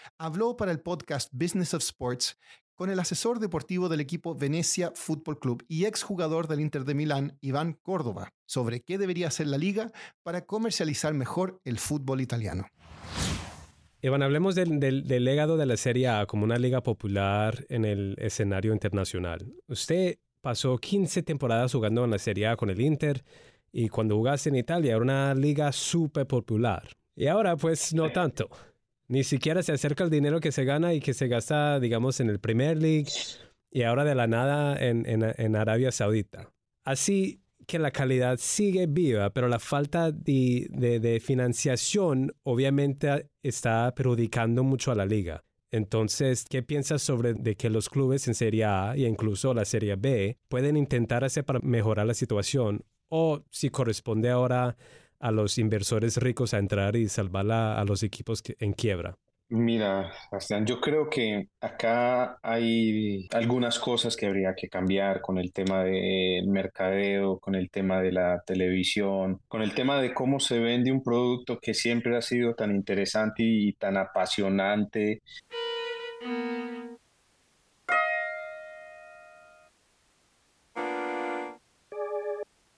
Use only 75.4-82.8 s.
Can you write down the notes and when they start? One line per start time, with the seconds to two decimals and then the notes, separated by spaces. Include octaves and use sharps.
75.51 A#4 B4
76.21 A#3 B3
77.89 D#5 F5
80.77 A#3 B3 D4 F4
81.92 G#4 D5